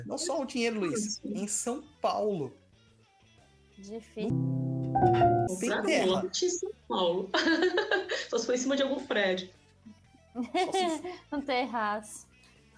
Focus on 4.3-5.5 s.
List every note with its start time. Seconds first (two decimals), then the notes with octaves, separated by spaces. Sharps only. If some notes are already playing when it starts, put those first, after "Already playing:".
Already playing: C3 E3
4.95 G5
5.02 A#2 F#5
5.21 F5